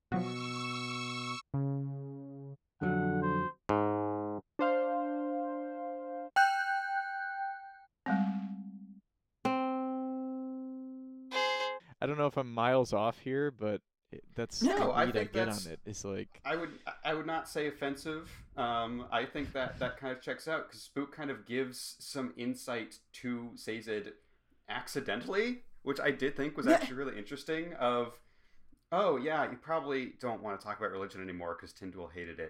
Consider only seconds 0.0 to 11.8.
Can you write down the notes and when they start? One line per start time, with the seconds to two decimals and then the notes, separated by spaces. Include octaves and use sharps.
0.12 B2 F3 F#3 F#4 C#6 E6
1.54 C#3
2.81 F2 D3 F#3 F#5
3.22 C5
3.69 G#2
4.59 D4 C5 F5
6.36 G5 F#6 G6
8.06 G3 G#3 C4
9.45 C4
11.31 G#4 C5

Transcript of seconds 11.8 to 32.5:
I don't know if I'm miles off here, but that's No, the I read I, think get that's- on it. It's like I would I would not say offensive. Um, I think that that kind of checks out because Spook kind of gives some insight to Sazed accidentally, which I did think was Yeah. actually really interesting. Of oh yeah, you probably don't want to talk about religion anymore because Tindwyl hated it,